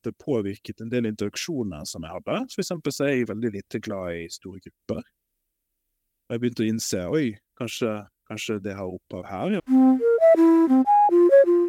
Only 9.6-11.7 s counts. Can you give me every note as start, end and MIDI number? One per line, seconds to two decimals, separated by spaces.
9.69 9.90 60
10.00 10.19 70
10.20 10.33 76
10.37 10.68 64
10.69 10.81 60
10.86 11.08 80
11.11 11.30 65
11.31 11.45 73
11.46 11.64 65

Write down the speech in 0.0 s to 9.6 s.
det påvirket en del interaksjoner som jeg hadde. For eksempel så er jeg veldig lite glad i store grupper. Og jeg begynte å innse oi, kanskje, kanskje det har opphav her. Jeg